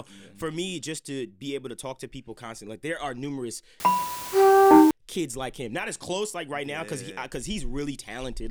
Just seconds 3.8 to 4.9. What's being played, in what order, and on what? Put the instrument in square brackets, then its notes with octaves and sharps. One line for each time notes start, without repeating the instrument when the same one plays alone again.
[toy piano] B5
[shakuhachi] G4
[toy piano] D#4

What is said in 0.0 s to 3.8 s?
For me, just to be able to talk to people constantly, like there are numerous